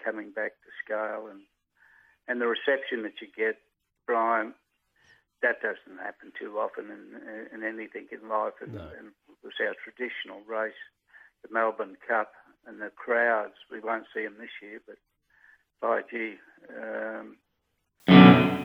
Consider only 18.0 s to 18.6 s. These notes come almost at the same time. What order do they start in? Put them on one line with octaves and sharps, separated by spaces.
F#2 D3 B2